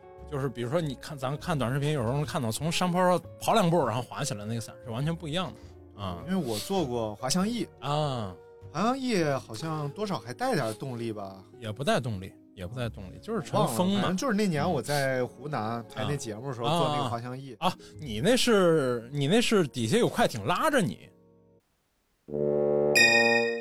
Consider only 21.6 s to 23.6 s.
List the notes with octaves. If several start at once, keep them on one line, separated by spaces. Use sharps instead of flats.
D2
A#2 A#6 D#7